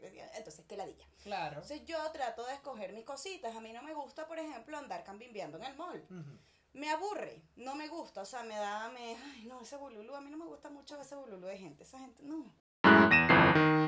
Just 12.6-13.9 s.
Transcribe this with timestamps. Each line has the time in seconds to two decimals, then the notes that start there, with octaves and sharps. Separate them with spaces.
12.84 F#2 A2 G#3 E4 F#6
13.10 E2 A#6 D#7 E7
13.29 G1 F2 E3 C7
13.55 D#3